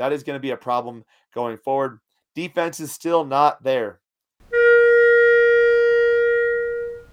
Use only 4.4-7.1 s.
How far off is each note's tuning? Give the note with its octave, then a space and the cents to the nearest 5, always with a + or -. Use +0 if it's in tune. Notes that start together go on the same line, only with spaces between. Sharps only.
A#4 +20